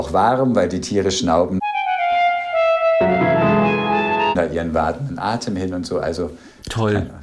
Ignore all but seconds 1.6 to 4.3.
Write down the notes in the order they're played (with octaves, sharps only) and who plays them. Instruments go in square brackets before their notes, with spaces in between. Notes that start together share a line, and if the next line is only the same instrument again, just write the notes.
[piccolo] G#5
G5
F#5
F5
E5
E5
[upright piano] F#3 F#4
[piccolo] F5
[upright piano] E3 E4
[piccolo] A5
[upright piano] G#3 G#4
[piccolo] G#5
A5
A5
A#5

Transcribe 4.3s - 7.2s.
da ihren wartenden Atem hin und so. Also Toll.